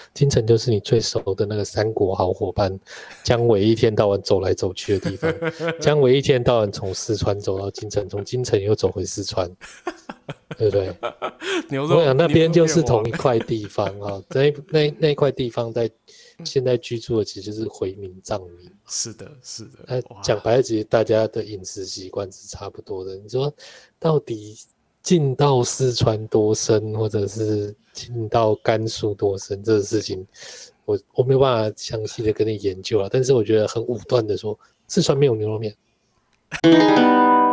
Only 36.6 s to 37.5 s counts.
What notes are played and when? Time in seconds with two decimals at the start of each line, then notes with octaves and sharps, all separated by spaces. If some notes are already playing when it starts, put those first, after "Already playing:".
36.64 E3
36.72 D#4
36.80 G#4
36.88 G3
36.96 B3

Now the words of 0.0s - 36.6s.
京城就是你最熟的那个三国好伙伴姜维一天到晚走来走去的地方。姜维一天到晚从四川走到京城，从京城又走回四川，对不对？牛肉，我想那边就是同一块地方啊，那那那块地方在。现在居住的其实就是回民藏民，是的，是的。那讲白了，其实大家的饮食习惯是差不多的。你说到底进到四川多深，或者是进到甘肃多深，这个事情我我没有办法详细的跟你研究了。但是我觉得很武断的说，四川没有牛肉面，